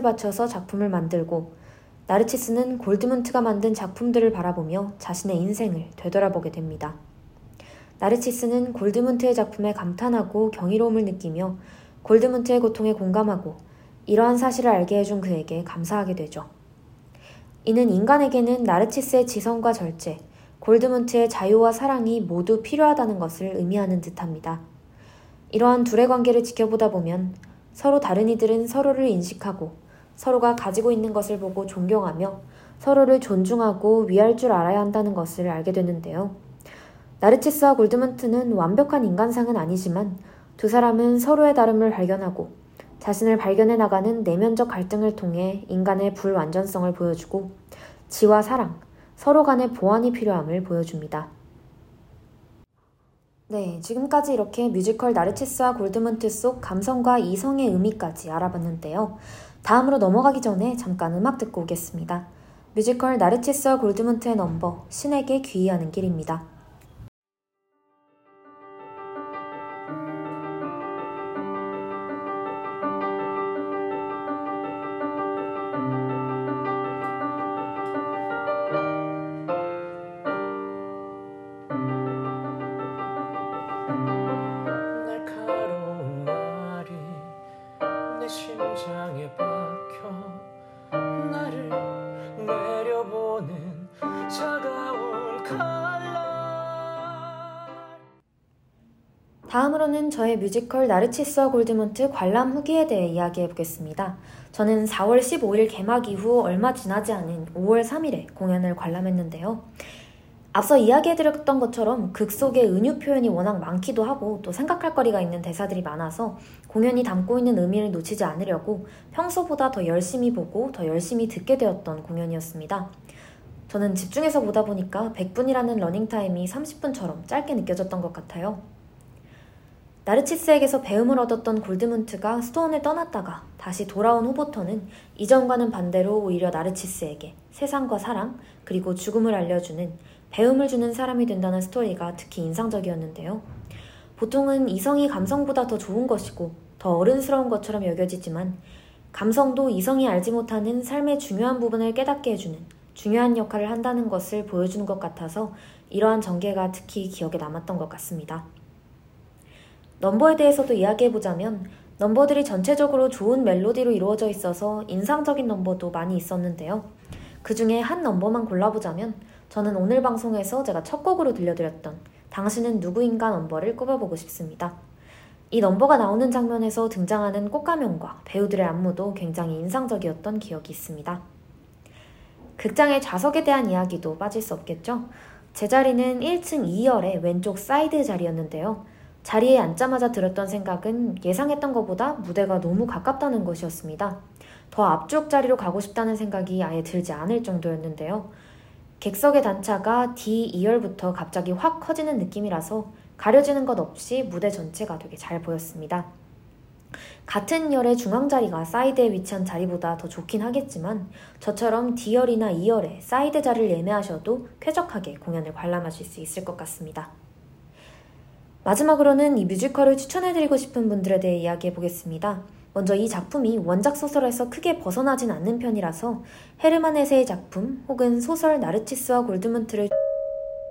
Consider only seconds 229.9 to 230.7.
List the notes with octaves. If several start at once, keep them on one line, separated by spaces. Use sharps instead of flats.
C#5 D#5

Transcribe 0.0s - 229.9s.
바쳐서 작품을 만들고 나르치스는 골드문트가 만든 작품들을 바라보며 자신의 인생을 되돌아보게 됩니다. 나르치스는 골드문트의 작품에 감탄하고 경이로움을 느끼며 골드문트의 고통에 공감하고 이러한 사실을 알게 해준 그에게 감사하게 되죠. 이는 인간에게는 나르치스의 지성과 절제, 골드문트의 자유와 사랑이 모두 필요하다는 것을 의미하는 듯합니다. 이러한 둘의 관계를 지켜보다 보면 서로 다른 이들은 서로를 인식하고 서로가 가지고 있는 것을 보고 존경하며 서로를 존중하고 위할 줄 알아야 한다는 것을 알게 되는데요. 나르치스와 골드먼트는 완벽한 인간상은 아니지만 두 사람은 서로의 다름을 발견하고 자신을 발견해 나가는 내면적 갈등을 통해 인간의 불완전성을 보여주고 지와 사랑, 서로 간의 보완이 필요함을 보여줍니다. 네, 지금까지 이렇게 뮤지컬 나르치스와 골드문트 속 감성과 이성의 의미까지 알아봤는데요. 다음으로 넘어가기 전에 잠깐 음악 듣고 오겠습니다. 뮤지컬 나르치스와 골드문트의 넘버, 신에게 귀의하는 길입니다. 다음으로는 저의 뮤지컬 나르치스와 골드문트 관람 후기에 대해 이야기해 보겠습니다. 저는 4월 15일 개막 이후 얼마 지나지 않은 5월 3일에 공연을 관람했는데요. 앞서 이야기해드렸던 것처럼 극 속의 은유 표현이 워낙 많기도 하고 또 생각할 거리가 있는 대사들이 많아서 공연이 담고 있는 의미를 놓치지 않으려고 평소보다 더 열심히 보고 더 열심히 듣게 되었던 공연이었습니다. 저는 집중해서 보다 보니까 100분이라는 러닝타임이 30분처럼 짧게 느껴졌던 것 같아요. 나르치스에게서 배움을 얻었던 골드문트가 스톤을 떠났다가 다시 돌아온 후보터는 이전과는 반대로 오히려 나르치스에게 세상과 사랑 그리고 죽음을 알려주는 배움을 주는 사람이 된다는 스토리가 특히 인상적이었는데요. 보통은 이성이 감성보다 더 좋은 것이고 더 어른스러운 것처럼 여겨지지만 감성도 이성이 알지 못하는 삶의 중요한 부분을 깨닫게 해주는 중요한 역할을 한다는 것을 보여주는 것 같아서 이러한 전개가 특히 기억에 남았던 것 같습니다. 넘버에 대해서도 이야기해보자면 넘버들이 전체적으로 좋은 멜로디로 이루어져 있어서 인상적인 넘버도 많이 있었는데요. 그 중에 한 넘버만 골라보자면 저는 오늘 방송에서 제가 첫 곡으로 들려드렸던 당신은 누구인가 넘버를 꼽아보고 싶습니다. 이 넘버가 나오는 장면에서 등장하는 꽃가면과 배우들의 안무도 굉장히 인상적이었던 기억이 있습니다. 극장의 좌석에 대한 이야기도 빠질 수 없겠죠? 제 자리는 1층 E열의 왼쪽 사이드 자리였는데요. 자리에 앉자마자 들었던 생각은 예상했던 것보다 무대가 너무 가깝다는 것이었습니다. 더 앞쪽 자리로 가고 싶다는 생각이 아예 들지 않을 정도였는데요. 객석의 단차가 D, E열부터 갑자기 확 커지는 느낌이라서 가려지는 것 없이 무대 전체가 되게 잘 보였습니다. 같은 열의 중앙 자리가 사이드에 위치한 자리보다 더 좋긴 하겠지만 저처럼 D열이나 E열에 사이드 자리를 예매하셔도 쾌적하게 공연을 관람하실 수 있을 것 같습니다. 마지막으로는 이 뮤지컬을 추천해드리고 싶은 분들에 대해 이야기해 보겠습니다. 먼저 이 작품이 원작 소설에서 크게 벗어나진 않는 편이라서 헤르만 헤세의 작품 혹은 소설 나르치스와 골드문트를